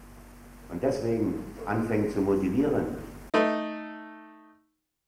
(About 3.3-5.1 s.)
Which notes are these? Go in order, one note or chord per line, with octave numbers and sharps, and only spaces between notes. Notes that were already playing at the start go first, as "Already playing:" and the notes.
A3 D#4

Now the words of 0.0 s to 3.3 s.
und deswegen anfängt zu motivieren